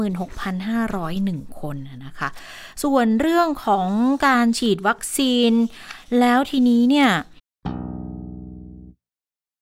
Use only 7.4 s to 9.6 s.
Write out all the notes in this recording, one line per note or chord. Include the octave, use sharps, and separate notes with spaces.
B1 E2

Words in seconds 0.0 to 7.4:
26,501 คน นะคะส่วนเรื่องของการฉีดวัคซีนแล้วทีนี้เนี่ย